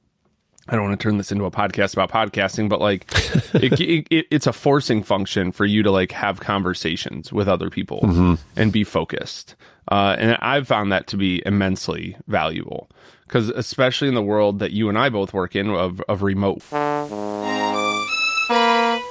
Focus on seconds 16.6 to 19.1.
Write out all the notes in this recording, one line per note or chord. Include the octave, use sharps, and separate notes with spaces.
D3
G#2
C4 A#5
D6
E6
A#3 B4 B5